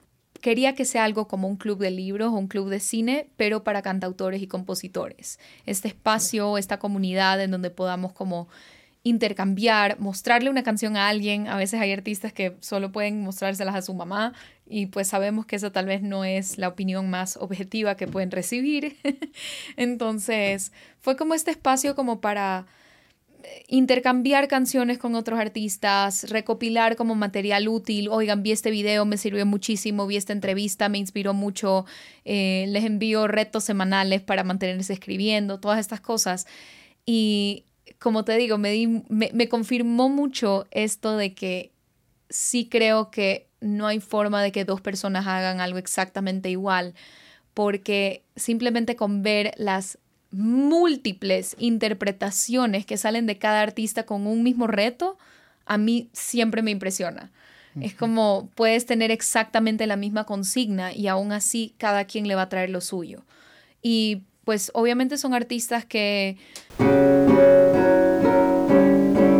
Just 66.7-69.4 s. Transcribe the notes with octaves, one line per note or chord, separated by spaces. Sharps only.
C#3 F#3 C#4 G4
C#3 F#3 C#4 G4
F#3 C#4 E4 A#4
F#3 C#4 E4 A#4
D3 G3 C#4 E4 G4
D3 G3 C#4 E4 G4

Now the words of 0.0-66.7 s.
quería que sea algo como un club de libros o un club de cine, pero para cantautores y compositores. Este espacio, esta comunidad en donde podamos como intercambiar, mostrarle una canción a alguien. A veces hay artistas que solo pueden mostrárselas a su mamá y pues sabemos que esa tal vez no es la opinión más objetiva que pueden recibir. Entonces fue como este espacio como para eh, intercambiar canciones con otros artistas, recopilar como material útil, oigan, vi este video, me sirvió muchísimo, vi esta entrevista, me inspiró mucho, eh, les envío retos semanales para mantenerse escribiendo, todas estas cosas. Y como te digo, me, me, confirmó mucho esto de que sí creo que no hay forma de que dos personas hagan algo exactamente igual, porque simplemente con ver las múltiples interpretaciones que salen de cada artista con un mismo reto, a mí siempre me impresiona. Es como puedes tener exactamente la misma consigna y aún así cada quien le va a traer lo suyo. Y pues obviamente son artistas que